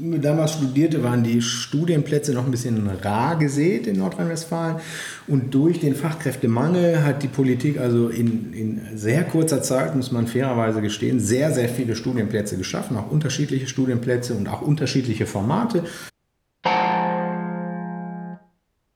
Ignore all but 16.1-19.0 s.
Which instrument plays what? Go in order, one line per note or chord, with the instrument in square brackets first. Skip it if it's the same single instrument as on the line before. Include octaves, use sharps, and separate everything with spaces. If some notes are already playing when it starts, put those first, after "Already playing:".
[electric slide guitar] F3 G#3 C5 F#5 A5 A#5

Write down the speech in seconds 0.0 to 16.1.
damals studierte, waren die Studienplätze noch ein bisschen rar gesät in Nordrhein-Westfalen. Und durch den Fachkräftemangel hat die Politik also in, in sehr kurzer Zeit, muss man fairerweise gestehen, sehr, sehr viele Studienplätze geschaffen, auch unterschiedliche Studienplätze und auch unterschiedliche Formate.